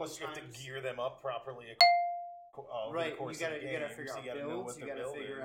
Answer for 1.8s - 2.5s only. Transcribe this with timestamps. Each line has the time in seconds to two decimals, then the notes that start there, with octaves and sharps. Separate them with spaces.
1.81 F5